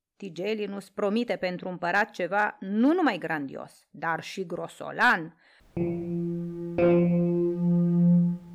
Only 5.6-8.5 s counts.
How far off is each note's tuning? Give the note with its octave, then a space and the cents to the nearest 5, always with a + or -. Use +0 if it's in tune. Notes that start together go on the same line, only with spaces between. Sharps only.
F3 -35
F3 -15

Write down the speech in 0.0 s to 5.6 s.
Tigelinus promite pentru împărat ceva nu numai grandios, dar și grosolan.